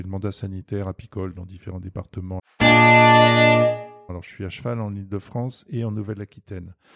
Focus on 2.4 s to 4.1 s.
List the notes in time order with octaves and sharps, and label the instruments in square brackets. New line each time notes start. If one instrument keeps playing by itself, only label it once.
[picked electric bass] A#2 [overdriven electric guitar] D4 [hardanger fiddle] G#4 D6 [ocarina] D#5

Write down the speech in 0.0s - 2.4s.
le mandat sanitaire apicole dans différents départements.